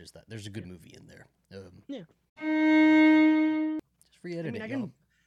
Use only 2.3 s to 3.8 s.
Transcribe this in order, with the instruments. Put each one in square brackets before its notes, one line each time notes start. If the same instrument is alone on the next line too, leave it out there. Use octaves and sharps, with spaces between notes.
[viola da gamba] D#4